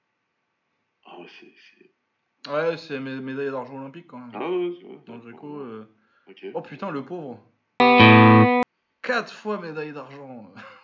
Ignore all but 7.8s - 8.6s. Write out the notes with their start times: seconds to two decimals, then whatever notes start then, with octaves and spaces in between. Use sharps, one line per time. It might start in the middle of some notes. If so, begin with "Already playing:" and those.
Already playing: B3 G4
8.00 A2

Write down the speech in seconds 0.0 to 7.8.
Ah ouais, c'est. Ouais, c'est mé- médaille d'argent olympique quand même. Ah ouais, c'est vrai. Dans le gréco. euh. Oh putain, le pauvre.